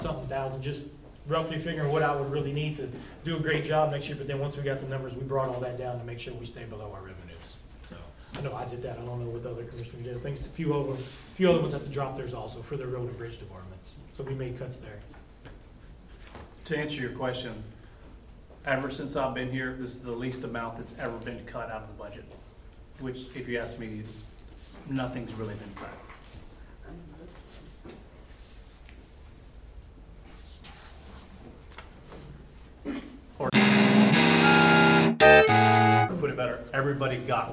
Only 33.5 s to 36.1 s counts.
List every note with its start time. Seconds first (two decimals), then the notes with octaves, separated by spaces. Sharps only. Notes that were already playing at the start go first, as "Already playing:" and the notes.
33.54 B1 G#3
34.13 E3 A#3
34.43 G#5 F6
35.21 D2 A4 D#5 G5
35.49 A2 G#4 F#5